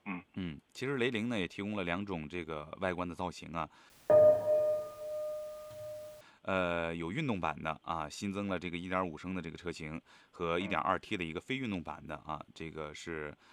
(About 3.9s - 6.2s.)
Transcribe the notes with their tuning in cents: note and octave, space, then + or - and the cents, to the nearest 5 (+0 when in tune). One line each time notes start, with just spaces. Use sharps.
D#5 -40